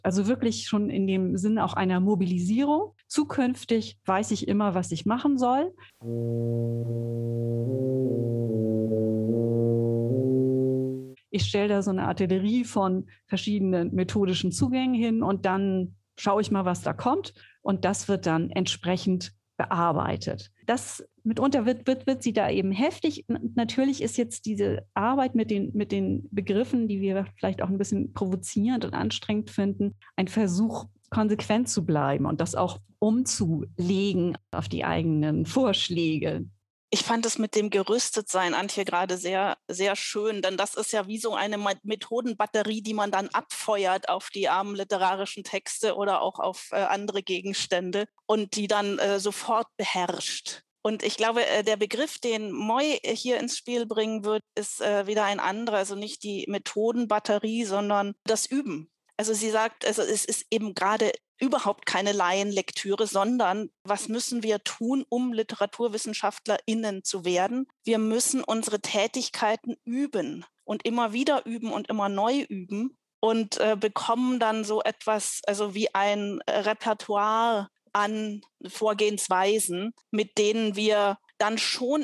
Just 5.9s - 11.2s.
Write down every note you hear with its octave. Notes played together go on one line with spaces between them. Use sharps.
A#2
A#2
C3
A#2
A2
A2
A#2
C3